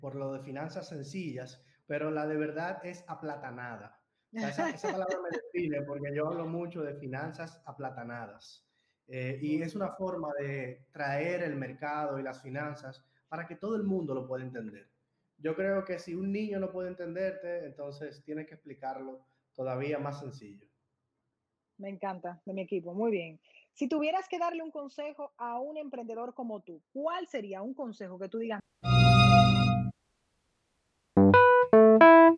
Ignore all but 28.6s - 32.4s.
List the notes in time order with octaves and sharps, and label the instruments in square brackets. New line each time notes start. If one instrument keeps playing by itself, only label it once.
[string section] B1 G2 F5 D#6
[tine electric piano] G2
B4
A3
E4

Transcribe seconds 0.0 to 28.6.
por lo de finanzas sencillas, pero la de verdad es aplatanada. esa, palabra me define porque yo hablo mucho de finanzas aplatanadas. Eh, y es una forma de traer el mercado y las finanzas para que todo el mundo lo pueda entender. Yo creo que si un niño no puede entenderte, entonces tienes que explicarlo todavía más sencillo. Me encanta, de mi equipo, muy bien. Si tuvieras que darle un consejo a un emprendedor como tú, ¿cuál sería un consejo que tú digas,